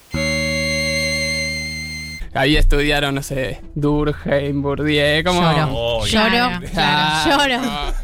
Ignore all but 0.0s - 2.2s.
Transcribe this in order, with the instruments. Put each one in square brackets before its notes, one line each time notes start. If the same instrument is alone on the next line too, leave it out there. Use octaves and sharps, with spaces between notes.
[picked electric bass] D#2 [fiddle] C#5 [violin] C7